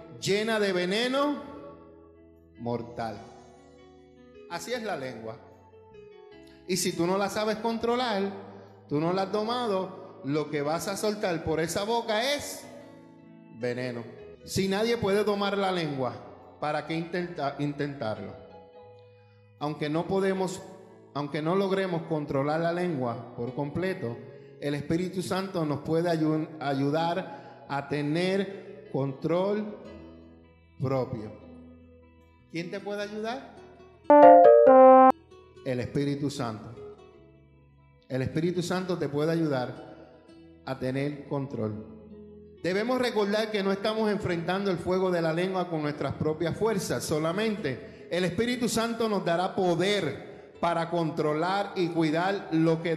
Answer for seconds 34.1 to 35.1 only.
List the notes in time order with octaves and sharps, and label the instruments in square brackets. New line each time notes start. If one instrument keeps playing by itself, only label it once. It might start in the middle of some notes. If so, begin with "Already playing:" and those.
Already playing: [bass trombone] D4
[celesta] C5 F5
A#4 D5
[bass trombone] C4 [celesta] C5